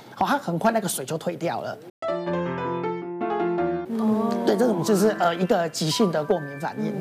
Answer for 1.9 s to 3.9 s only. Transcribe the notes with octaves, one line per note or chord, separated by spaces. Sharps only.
E5
F3 D5
F2 D5
C5
C3
B4
F3
F3 A4
F3
A3 F4
G#4
F3 F4
E2 F4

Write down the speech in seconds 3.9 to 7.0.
哦，对，这种就是呃一个急性的过敏反应。